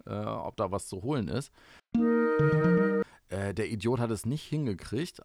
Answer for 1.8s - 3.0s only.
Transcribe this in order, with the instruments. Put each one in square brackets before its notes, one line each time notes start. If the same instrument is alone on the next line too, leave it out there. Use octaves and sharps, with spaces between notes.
[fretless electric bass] A#3 [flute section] D#4 A#4 D#5
[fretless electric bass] D3
D#3
F3
G3